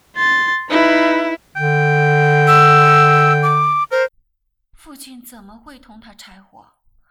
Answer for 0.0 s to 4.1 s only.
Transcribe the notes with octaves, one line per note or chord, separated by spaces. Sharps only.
C6 A6
D#4 E4 B4
D3 G5
E6
D6
A#4 C5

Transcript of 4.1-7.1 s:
：“父亲怎么会同他拆伙？